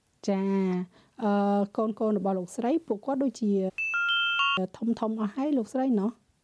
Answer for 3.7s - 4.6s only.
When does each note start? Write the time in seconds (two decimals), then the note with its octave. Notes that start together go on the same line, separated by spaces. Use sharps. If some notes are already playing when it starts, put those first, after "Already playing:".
3.78 E7
3.94 F6
4.09 G7
4.39 C#6 F7